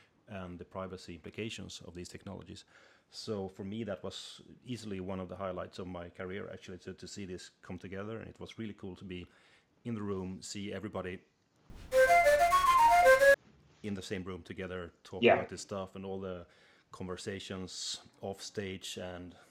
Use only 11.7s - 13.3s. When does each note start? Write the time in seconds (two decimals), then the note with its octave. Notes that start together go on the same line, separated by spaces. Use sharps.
11.93 C5
12.08 F5
12.25 D5
12.39 F5
12.51 C#6
12.66 C6
12.78 A#5
12.90 F5
13.04 C5
13.20 C#5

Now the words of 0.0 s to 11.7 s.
and the privacy implications of these technologies. So for me, that was easily one of the highlights of my career, actually, to, to see this come together. And it was really cool to be in the room, see everybody